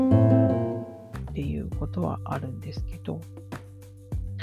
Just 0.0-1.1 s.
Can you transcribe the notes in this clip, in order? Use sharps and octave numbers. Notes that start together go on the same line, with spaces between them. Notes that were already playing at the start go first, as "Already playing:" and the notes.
Already playing: C4
A2
C4
A#2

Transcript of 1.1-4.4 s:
っていうことはあるんですけど、